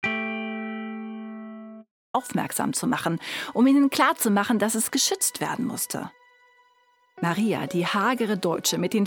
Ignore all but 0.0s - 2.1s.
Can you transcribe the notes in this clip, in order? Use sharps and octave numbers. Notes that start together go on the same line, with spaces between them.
A3 G4